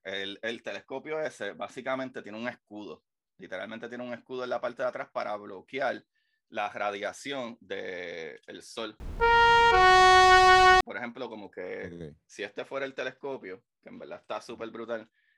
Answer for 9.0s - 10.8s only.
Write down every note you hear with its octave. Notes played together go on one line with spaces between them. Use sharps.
A#4
F#4